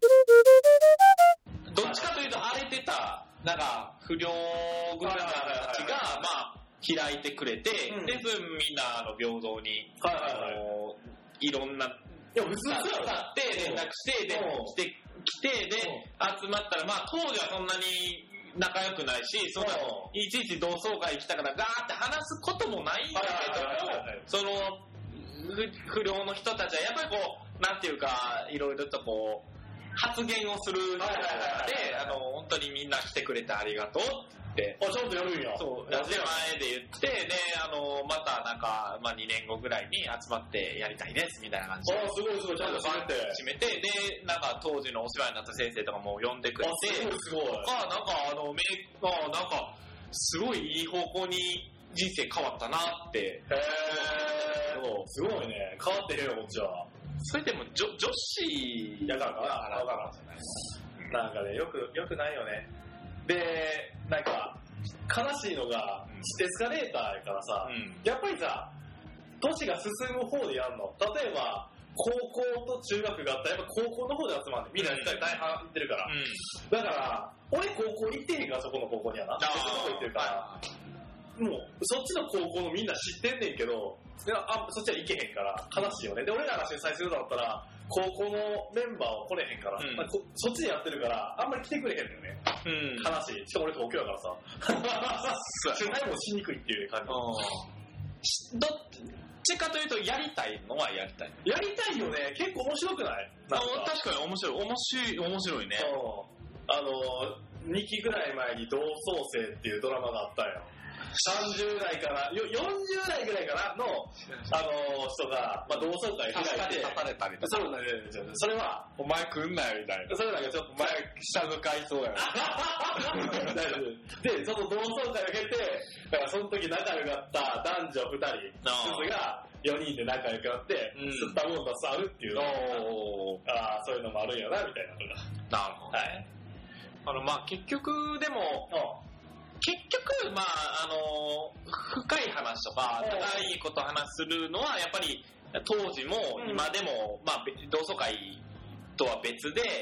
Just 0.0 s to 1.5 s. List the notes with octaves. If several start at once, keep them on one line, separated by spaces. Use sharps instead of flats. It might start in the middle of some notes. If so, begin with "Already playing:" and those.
A#4
C5
A#4
C5
D5
D#5
G5
F5